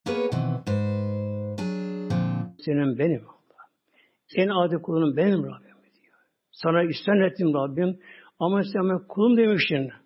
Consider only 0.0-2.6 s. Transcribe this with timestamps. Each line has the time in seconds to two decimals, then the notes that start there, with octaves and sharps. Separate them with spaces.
0.06 A#3 B3 G#4 A#4 B4 C#5
0.32 B2 D#3 E3 C4
0.67 G#2 B4 C5
1.58 F#3 D4 G#4
2.10 A#2 D3 F3 C4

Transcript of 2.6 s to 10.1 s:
senin benim Allah. En adi kulunun benim Rabbim diyor. Sana isten ettim Rabbim. Ama sen ben kulum demişsin.